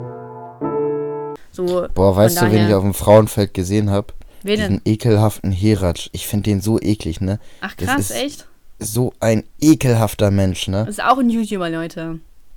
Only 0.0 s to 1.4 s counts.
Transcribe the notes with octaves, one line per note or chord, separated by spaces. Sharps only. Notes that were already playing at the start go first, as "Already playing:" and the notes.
Already playing: B2 B3 F4 A4
D3 A3 E4 A4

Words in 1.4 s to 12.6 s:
So, Boah, weißt du, wen ich auf dem Frauenfeld gesehen habe? Wen denn? Diesen ekelhaften Heratsch. Ich finde den so eklig, ne? Ach das krass, ist- echt? So ein ekelhafter Mensch, ne? Das ist auch ein YouTuber, Leute.